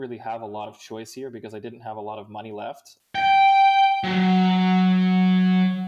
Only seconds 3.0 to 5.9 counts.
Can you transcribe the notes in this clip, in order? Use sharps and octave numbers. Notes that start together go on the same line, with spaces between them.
G5
F#3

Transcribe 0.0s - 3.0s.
really have a lot of choice here because I didn't have a lot of money left.